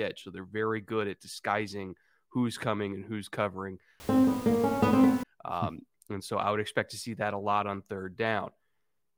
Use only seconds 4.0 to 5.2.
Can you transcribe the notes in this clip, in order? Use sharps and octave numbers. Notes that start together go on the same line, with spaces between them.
C4
B3
A#3
C#4
B3
C4
B3